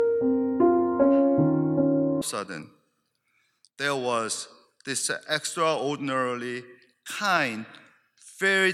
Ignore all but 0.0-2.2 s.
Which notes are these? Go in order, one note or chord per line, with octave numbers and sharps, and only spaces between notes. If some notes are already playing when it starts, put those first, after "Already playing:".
Already playing: A#4
C4
F4
C#4
D#3
C#4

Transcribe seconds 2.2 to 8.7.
a sudden, there was this extraordinarily kind, very